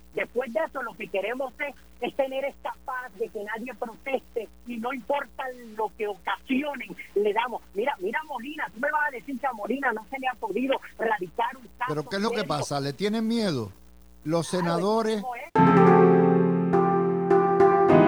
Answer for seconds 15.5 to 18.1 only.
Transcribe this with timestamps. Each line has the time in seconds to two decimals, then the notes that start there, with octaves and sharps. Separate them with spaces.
15.56 C#3 F3 A3 C4 A4
15.67 G#4
15.77 G4
15.87 F#4 G#4
16.73 F4 G4
17.30 F4 G4
17.60 F4 G4
17.89 E3 G#3 B3 D#4 F4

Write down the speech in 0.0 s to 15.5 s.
Después de eso, lo que queremos es, tener esta paz de que nadie proteste y no importa lo que ocasionen, le damos. Mira, mira Molina, tú me vas a decir que a Molina no se le ha podido radicar un caso. Pero ¿qué es lo que pasa? ¿Le tienen miedo los senadores